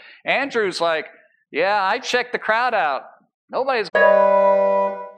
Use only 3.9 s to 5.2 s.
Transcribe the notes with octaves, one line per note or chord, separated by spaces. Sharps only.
G3 B4 C#5 D#5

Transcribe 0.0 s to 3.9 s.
Andrew's like, yeah, I checked the crowd out. Nobody's